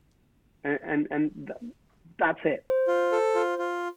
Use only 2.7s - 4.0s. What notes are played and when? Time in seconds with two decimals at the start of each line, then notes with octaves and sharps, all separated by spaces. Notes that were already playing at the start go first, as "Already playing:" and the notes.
Already playing: C5
2.87 F4
3.12 A4
3.35 F4
3.58 F4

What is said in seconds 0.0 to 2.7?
and and, and th- that's it.